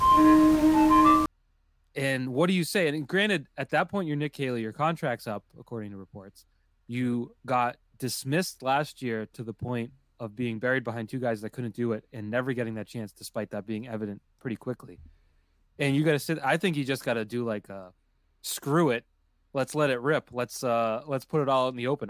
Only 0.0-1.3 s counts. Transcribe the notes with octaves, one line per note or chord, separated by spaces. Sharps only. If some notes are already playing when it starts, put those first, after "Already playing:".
Already playing: C6
D#4
D#4
A5
C6
D6